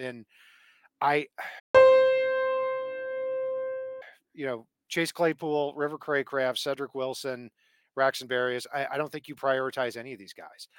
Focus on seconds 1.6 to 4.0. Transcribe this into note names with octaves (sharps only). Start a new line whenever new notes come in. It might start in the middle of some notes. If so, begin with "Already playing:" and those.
C5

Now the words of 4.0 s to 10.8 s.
you know, Chase Claypool, River Cracraft, Cedric Wilson, Braxton Berrios. I, I, don't think you prioritize any of these guys.